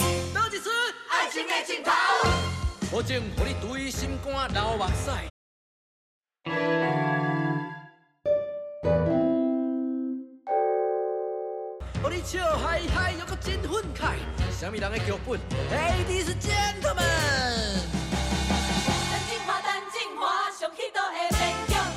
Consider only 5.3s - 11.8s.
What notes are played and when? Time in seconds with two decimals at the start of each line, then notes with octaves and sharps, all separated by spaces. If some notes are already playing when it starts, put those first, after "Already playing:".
6.46 E3 D4 E4 A#4 B4 A5 B5 G#6
6.82 D3 F#4 F5
8.26 D5
8.83 E2 A#2 B4 D5
9.06 C4 E4
10.47 F#4 A4 C5 D5 G5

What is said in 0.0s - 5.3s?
倒一出爱情的镜头。保证，互你对心肝流目屎，